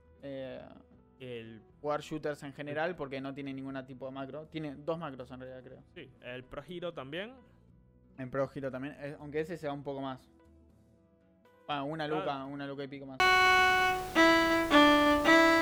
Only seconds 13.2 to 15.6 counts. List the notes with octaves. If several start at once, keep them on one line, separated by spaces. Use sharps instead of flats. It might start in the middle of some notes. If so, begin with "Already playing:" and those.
Already playing: F#4
E4
D4
E4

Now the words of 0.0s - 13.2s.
eh, el, jugar shooters en general porque no tiene ningún tipo de macro. Tiene dos macros en realidad, creo. sí, el Pro Hero también. En Pro Hero también, eh, aunque ese se va un poco más. Ah, una luca, una luca y pico más.